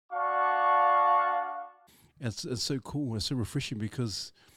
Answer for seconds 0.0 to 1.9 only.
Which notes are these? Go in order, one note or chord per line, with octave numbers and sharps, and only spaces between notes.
D4 F#4 D5 F5 A5 C#6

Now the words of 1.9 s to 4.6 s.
And it's it's so cool. It's so refreshing because.